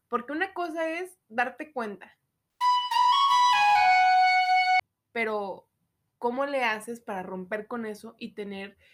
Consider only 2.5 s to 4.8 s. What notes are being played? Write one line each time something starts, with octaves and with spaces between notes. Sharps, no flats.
B5
A#5
B5
C#6
B5
G#5
F#5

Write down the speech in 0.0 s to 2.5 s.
Porque una cosa es darte cuenta,